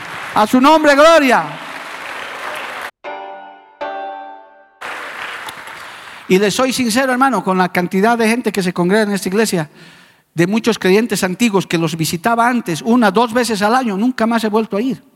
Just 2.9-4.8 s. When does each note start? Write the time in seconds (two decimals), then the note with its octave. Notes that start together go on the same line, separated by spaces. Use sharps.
3.04 D3 G3 A#3 D4
3.81 A3 D4 G4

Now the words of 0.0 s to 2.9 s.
A su nombre, gloria.